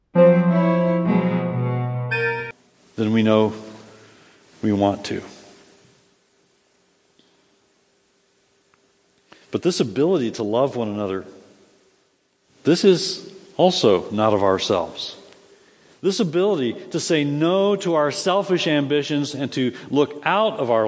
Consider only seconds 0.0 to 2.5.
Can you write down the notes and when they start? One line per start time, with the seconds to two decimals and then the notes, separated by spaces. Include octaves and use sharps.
0.15 F3 F#3 C4 C5
0.48 E4 C#5
1.04 B2 F#3 G#3
1.51 B2
2.11 A#4 G6 A6 D#7